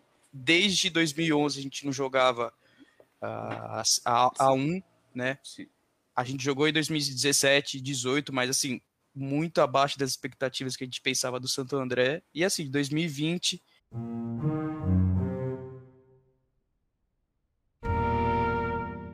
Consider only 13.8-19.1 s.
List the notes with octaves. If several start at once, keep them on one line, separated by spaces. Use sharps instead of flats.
A#2
D#3
F#2
C3
E1 E2 G2 A#2 G3 A#4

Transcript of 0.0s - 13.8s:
desde 2011 a gente não jogava uh, a, a 1, né? A gente jogou em 2017, 18, mas assim, muito abaixo das expectativas que a gente pensava do Santo André. E assim, 2020